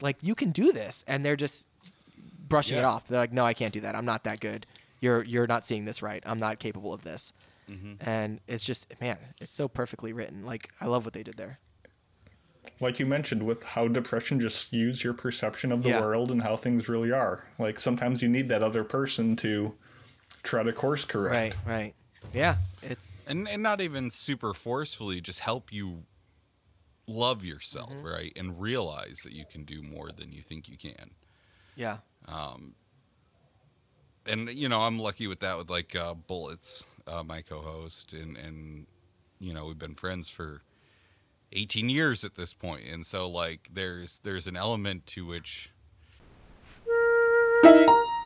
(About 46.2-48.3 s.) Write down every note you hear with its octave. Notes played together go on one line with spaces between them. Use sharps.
A#4
D#4 E4 E5
A#5